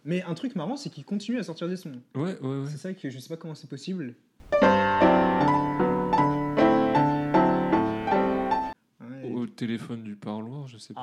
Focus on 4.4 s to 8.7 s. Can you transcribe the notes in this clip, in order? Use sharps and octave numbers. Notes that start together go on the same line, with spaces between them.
D5
G2 C5
F#3 C4 E4 D5
D3 A5
B5
A5
F#3 B3
A5
D3 B5
A3 C4 E4
D3 A5
F#3 C4 E4 A5
A2 A5
G5
G3 C4 A5
A5